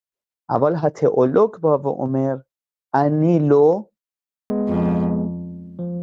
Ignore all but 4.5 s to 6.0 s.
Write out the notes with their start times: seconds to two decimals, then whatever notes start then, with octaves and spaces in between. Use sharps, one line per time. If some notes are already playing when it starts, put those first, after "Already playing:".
Already playing: G#3 B3
4.68 F2
5.79 F3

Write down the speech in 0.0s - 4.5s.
אבל התיאולוג בא ואומר, אני לא,